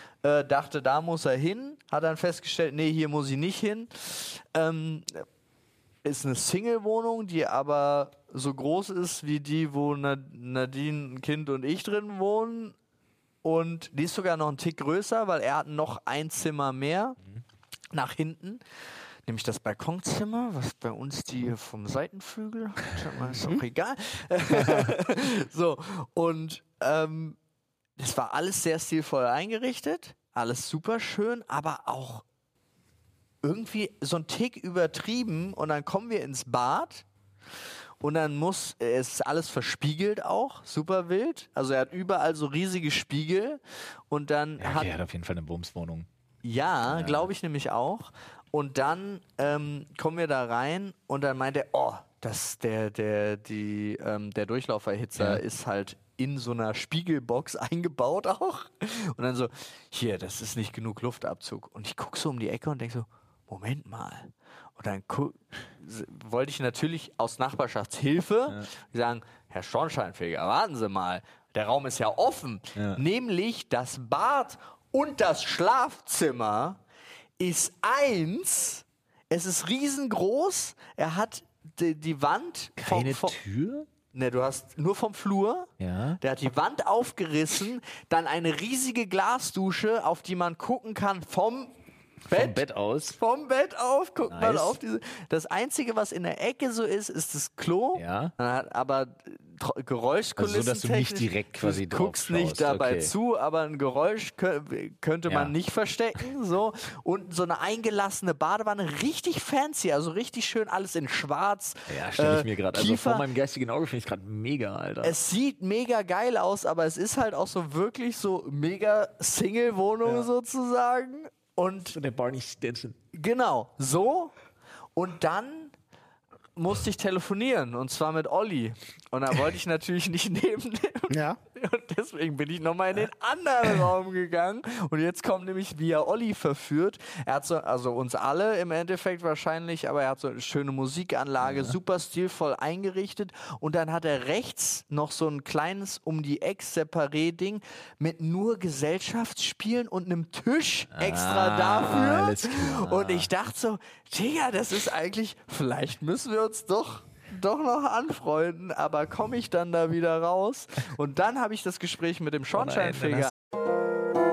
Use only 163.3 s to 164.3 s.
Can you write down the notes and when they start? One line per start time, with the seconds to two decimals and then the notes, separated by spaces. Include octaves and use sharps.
163.53 G#3 A#4 C5
163.65 F3 B4
164.15 E3 F4 F#5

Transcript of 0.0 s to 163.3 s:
äh, dachte, da muss er hin, hat dann festgestellt, nee, hier muss ich nicht hin. Ähm, ist eine Single-Wohnung, die aber so groß ist wie die, wo Na- Nadine, ein Kind und ich drin wohnen. Und die ist sogar noch einen Tick größer, weil er hat noch ein Zimmer mehr nach hinten. Nämlich das Balkonzimmer, was bei uns die vom Seitenflügel hat. Ist auch egal. so, und ähm, das war alles sehr stilvoll eingerichtet. Alles super schön, aber auch irgendwie so ein Tick übertrieben und dann kommen wir ins Bad und dann muss, es ist alles verspiegelt auch, super wild. Also er hat überall so riesige Spiegel und dann Ja, hat, er hat auf jeden Fall eine Bumswohnung. ja, glaube ich nämlich auch. Und dann ähm, kommen wir da rein und dann meint er, oh, das, der, der, die, ähm, der Durchlauferhitzer Ja. ist halt in so einer Spiegelbox eingebaut auch. Und dann so, hier, das ist nicht genug Luftabzug. Und ich gucke so um die Ecke und denke so, Moment mal. Und dann wollte ich natürlich aus Nachbarschaftshilfe sagen, Herr Schornsteinfeger, warten Sie mal, der Raum ist ja offen. Ja. Nämlich das Bad und das Schlafzimmer ist eins. Es ist riesengroß. Er hat die, die Wand vom, Keine vom, Tür? Ne, du hast nur vom Flur. Ja. Der hat die Wand aufgerissen, dann eine riesige Glasdusche, auf die man gucken kann vom Bett. Vom Bett aus. Vom Bett auf, guckt man Nice. auf diese. Das einzige, was in der Ecke so ist, ist das Klo. Ja. Aber Geräuschkulissen. Also so, dass du nicht direkt quasi Du drauf guckst nicht dabei okay. zu, aber ein Geräusch kö könnte Ja. man nicht verstecken. So. Und so eine eingelassene Badewanne, richtig fancy, also richtig schön alles in schwarz. Ja, stelle ich Äh, mir gerade. Also vor meinem geistigen Auge finde ich gerade mega, Alter. Es sieht mega geil aus, aber es ist halt auch so wirklich so mega Single-Wohnung sozusagen. Und der Barney Stinson. genau, so. Und dann musste ich telefonieren und zwar mit Olli. Und da wollte ich natürlich nicht neben dem. Ja. Und deswegen bin ich nochmal in den anderen Raum gegangen. Und jetzt kommt nämlich, wie er Olli verführt. Er hat so, also uns alle im Endeffekt wahrscheinlich, aber er hat so eine schöne Musikanlage, super stilvoll eingerichtet. Und dann hat er rechts noch so ein kleines um die Eck Separé-Ding mit nur Gesellschaftsspielen und einem Tisch extra Ah, dafür. Und ich dachte so, Digga, das ist eigentlich, vielleicht müssen wir uns doch doch noch anfreunden, aber komme ich dann da wieder raus? Und dann habe ich das Gespräch mit dem Dann hast Schornsteinfeger.